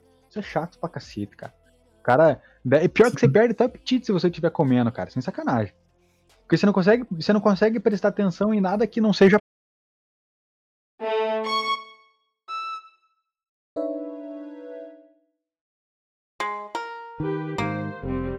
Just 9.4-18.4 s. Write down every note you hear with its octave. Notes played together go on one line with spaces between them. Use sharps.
A3
C#6
E6
D4 D#4 B4 C#5 E5
G#3
A#4
D#3 G4 B4
G#2 D3 D#3 A#3 C5
F1 G3 C4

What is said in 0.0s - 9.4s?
isso é chato pra cacete, cara. O cara. É pior que você perde até o apetite se você estiver comendo, cara. Sem sacanagem. Porque você não consegue, você não consegue prestar atenção em nada que não seja a